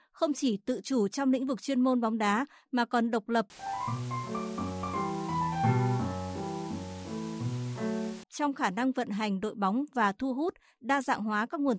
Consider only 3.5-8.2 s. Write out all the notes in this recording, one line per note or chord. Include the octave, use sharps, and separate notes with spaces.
G5
A5
B5
C6
B2 D6
C6
F#3 A3
D6
F#2 D6
D6
E3 G3 C6
E2 B5
A5
G5
B2 G3 A5
F#2
E3 G3
F#2
E3 A3
B2
F#3 A3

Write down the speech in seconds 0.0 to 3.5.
không chỉ tự chủ trong lĩnh vực chuyên môn bóng đá mà còn độc lập